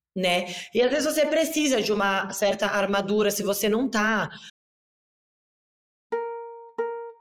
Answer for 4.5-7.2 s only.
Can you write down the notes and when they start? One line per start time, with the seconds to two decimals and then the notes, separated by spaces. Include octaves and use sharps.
6.12 A#4
6.78 A#4